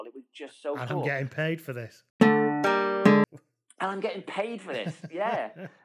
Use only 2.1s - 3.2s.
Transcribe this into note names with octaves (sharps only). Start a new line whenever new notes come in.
D3 A3
G3 A#3
D3 G#3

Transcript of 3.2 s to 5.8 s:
and I'm getting paid for this. Yeah.